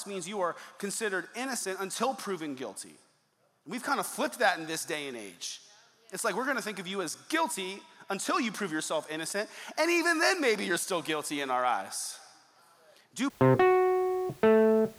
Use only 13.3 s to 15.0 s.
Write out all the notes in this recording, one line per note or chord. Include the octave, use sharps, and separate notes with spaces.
C3
F#4
A3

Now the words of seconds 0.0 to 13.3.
means you are considered innocent until proven guilty. We've kind of flipped that in this day and age. It's like we're gonna think of you as guilty until you prove yourself innocent, and even then, maybe you're still guilty in our eyes. Due